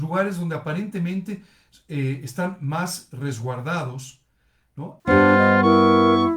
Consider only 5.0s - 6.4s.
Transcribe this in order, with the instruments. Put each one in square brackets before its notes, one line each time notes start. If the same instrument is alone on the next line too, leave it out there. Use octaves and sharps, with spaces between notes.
[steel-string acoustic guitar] G2 B3 [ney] D4 [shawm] F4 [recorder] C5
[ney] D#5
[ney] E4 [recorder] A#4 [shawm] C#6